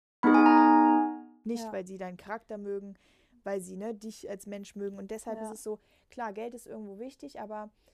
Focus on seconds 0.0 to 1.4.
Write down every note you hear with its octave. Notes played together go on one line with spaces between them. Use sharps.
B3 D#4 G#4 B5
G#5
A#5
G#5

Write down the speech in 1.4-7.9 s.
Nicht, Ja. weil sie deinen Charakter mögen, weil sie ne, dich als Mensch mögen. Und deshalb Ja. ist es so, klar, Geld ist irgendwo wichtig, aber